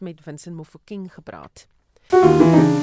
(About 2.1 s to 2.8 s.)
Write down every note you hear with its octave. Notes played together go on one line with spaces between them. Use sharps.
F#4
D#2 F4
E3
D#4
C#3 D4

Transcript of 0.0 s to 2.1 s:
met Vincent Mofokeng gepraat.